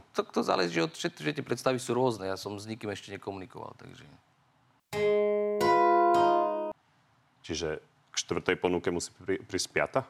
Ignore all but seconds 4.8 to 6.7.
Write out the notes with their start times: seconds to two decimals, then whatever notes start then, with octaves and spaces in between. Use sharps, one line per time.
4.93 G#3
5.61 F4 B4
6.14 D#4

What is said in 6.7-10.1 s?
Čiže k štvrtej ponuke musí pri, prísť piata?